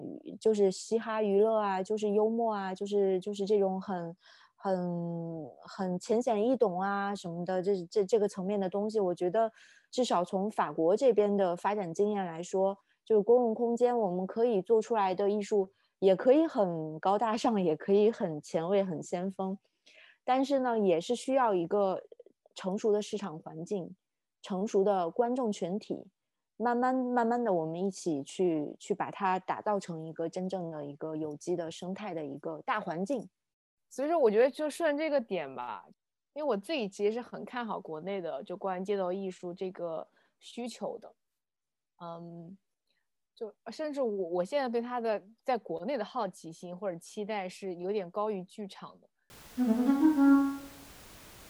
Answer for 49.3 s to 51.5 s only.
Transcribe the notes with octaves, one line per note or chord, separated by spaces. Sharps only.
B3
A3
B3
C#4
D#4
C#4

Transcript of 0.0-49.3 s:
就是嘻哈娱乐啊，就是幽默啊，就是就是这种很。很很浅显易懂啊什么的，这这这个层面的东西，我觉得至少从法国这边的发展经验来说，就是公共空间我们可以做出来的艺术，也可以很高大上，也可以很前卫、很先锋，但是呢，也是需要一个成熟的市场环境、成熟的观众群体，慢慢慢慢的，我们一起去去把它打造成一个真正的一个有机的生态的一个大环境。所以说，我觉得就顺这个点吧，因为我自己其实是很看好国内的就关于街头艺术这个需求的，嗯，就甚至我我现在对它的在国内的好奇心或者期待是有点高于剧场的。